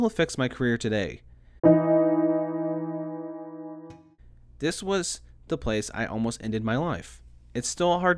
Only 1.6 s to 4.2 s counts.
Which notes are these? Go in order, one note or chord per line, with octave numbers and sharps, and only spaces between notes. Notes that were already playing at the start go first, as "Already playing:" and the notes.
E3 D#4